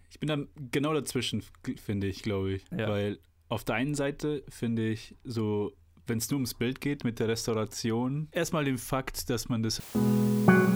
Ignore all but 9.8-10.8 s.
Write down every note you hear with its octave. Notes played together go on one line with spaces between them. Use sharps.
B2 G#3 B3
F#3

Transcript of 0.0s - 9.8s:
Ich bin dann genau dazwischen, finde ich, glaube ich. Ja. Weil auf der einen Seite finde ich so, wenn es nur ums Bild geht mit der Restauration, erstmal den Fakt, dass man das